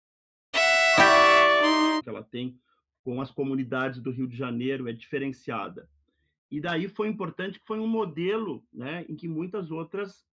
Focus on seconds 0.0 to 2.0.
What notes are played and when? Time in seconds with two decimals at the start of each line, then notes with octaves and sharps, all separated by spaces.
0.54 E5 F#5
0.98 E4 G4 D5 C#6
1.63 D#4 C6